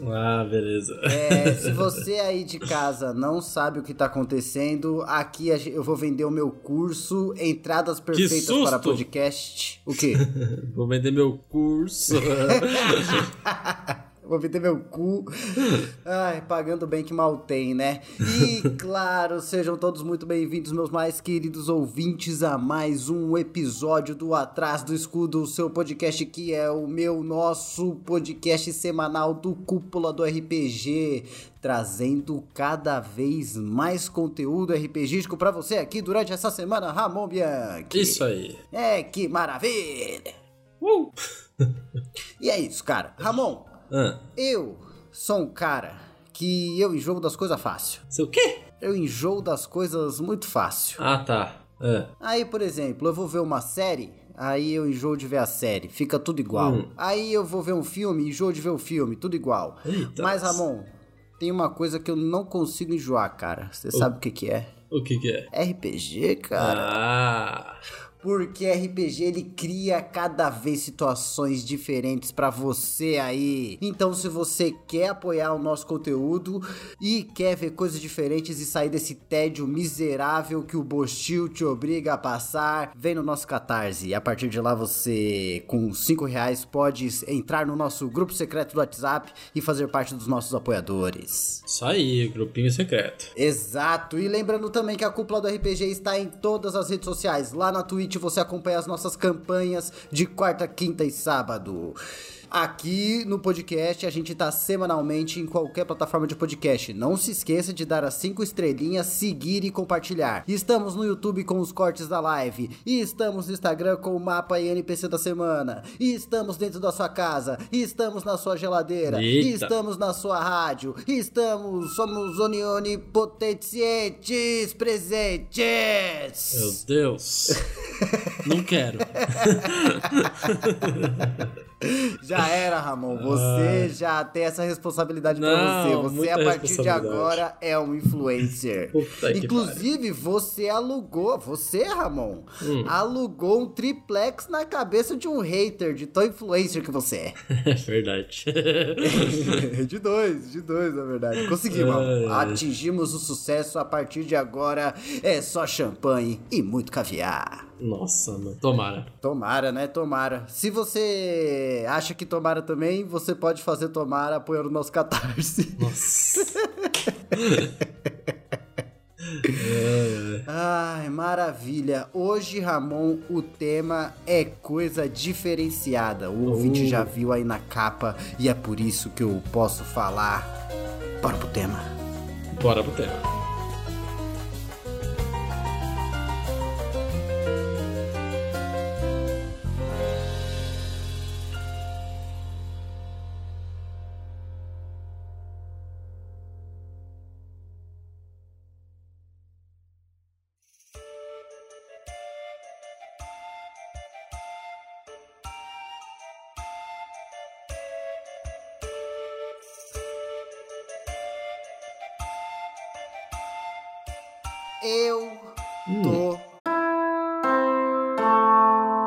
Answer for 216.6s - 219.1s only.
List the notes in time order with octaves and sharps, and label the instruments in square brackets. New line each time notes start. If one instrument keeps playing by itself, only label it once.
[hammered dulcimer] E4
C4
A3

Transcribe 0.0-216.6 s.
Ah, beleza. É, se você aí de casa não sabe o que tá acontecendo, aqui eu vou vender o meu curso Entradas Perfeitas para Podcast. O quê? vou vender meu curso. Vou vender meu cu. Ai, pagando bem que mal tem, né? E claro, sejam todos muito bem-vindos, meus mais queridos ouvintes, a mais um episódio do Atrás do Escudo, o seu podcast que é o meu, nosso podcast semanal do Cúpula do RPG, trazendo cada vez mais conteúdo RPGístico para você aqui durante essa semana, Ramon Bianchi. Isso aí. É, que maravilha! Uh! e é isso, cara. Ramon, ah. Eu sou um cara que eu enjoo das coisas fácil. Seu quê? Eu enjoo das coisas muito fácil. Ah, tá. É. Aí, por exemplo, eu vou ver uma série, aí eu enjoo de ver a série, fica tudo igual. Hum. Aí eu vou ver um filme, enjoo de ver o filme, tudo igual. Eita Mas, Ramon, tem uma coisa que eu não consigo enjoar, cara. Você sabe o que que é? O que que é? RPG, cara. Ah porque RPG ele cria cada vez situações diferentes para você aí. Então, se você quer apoiar o nosso conteúdo e quer ver coisas diferentes e sair desse tédio miserável que o Bostil te obriga a passar, vem no nosso Catarse. E a partir de lá, você, com 5 reais, pode entrar no nosso grupo secreto do WhatsApp e fazer parte dos nossos apoiadores. Isso aí, grupinho secreto. Exato. E lembrando também que a cúpula do RPG está em todas as redes sociais, lá na Twitch você acompanha as nossas campanhas de quarta, quinta e sábado. Aqui no podcast a gente tá semanalmente em qualquer plataforma de podcast. Não se esqueça de dar as cinco estrelinhas, seguir e compartilhar. Estamos no YouTube com os cortes da live. E estamos no Instagram com o mapa e NPC da semana. E estamos dentro da sua casa. E estamos na sua geladeira. Eita. E estamos na sua rádio. E estamos, somos onipotentes presentes. Meu Deus. Não quero. Já era, Ramon. Você já tem essa responsabilidade Não, pra você. Você, a partir de agora, é um influencer. Inclusive, você alugou, você, Ramon, hum. alugou um triplex na cabeça de um hater de tão influencer que você é. É verdade. de dois, de dois, na verdade. Conseguimos, é. Atingimos o sucesso. A partir de agora, é só champanhe e muito caviar. Nossa, mano. Tomara. Tomara, né? Tomara. Se você acha que tomara também, você pode fazer tomara apoiando o nosso catarse. Nossa. Ai, maravilha. Hoje, Ramon, o tema é coisa diferenciada. O ouvinte uh. já viu aí na capa e é por isso que eu posso falar. Bora pro tema. Bora pro tema. Eu tô hum.